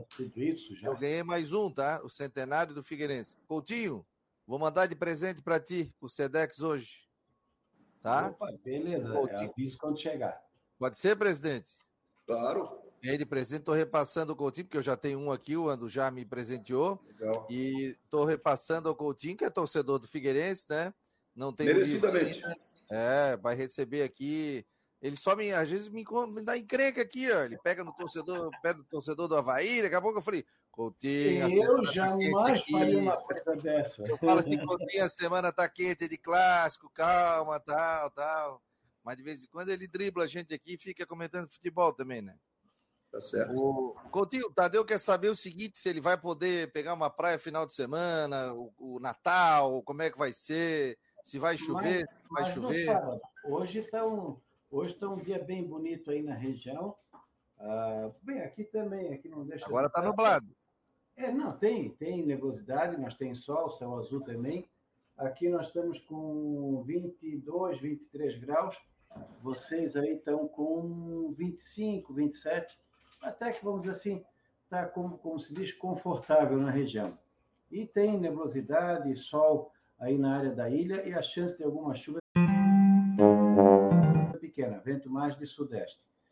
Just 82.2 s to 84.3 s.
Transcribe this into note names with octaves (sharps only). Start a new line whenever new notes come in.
F3
G3
G#2 G#3
G2
F3
D#3
D#3